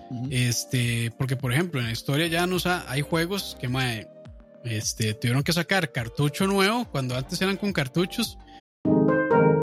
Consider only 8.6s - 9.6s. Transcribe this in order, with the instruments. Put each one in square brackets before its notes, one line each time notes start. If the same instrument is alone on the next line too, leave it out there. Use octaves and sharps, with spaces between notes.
[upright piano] F2 C3 D#3 G#3 [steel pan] D#4
[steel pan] C5
[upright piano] F2 C3 D#3 G#3 [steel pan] A#4